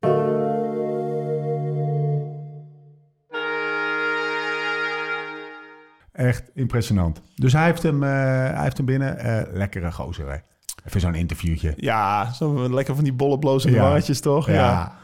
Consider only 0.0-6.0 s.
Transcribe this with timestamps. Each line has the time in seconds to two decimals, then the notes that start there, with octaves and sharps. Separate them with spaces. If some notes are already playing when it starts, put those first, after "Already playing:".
0.03 D3 A3 F#4 A#4 D#5 F5
3.33 D#3 G#4 A#4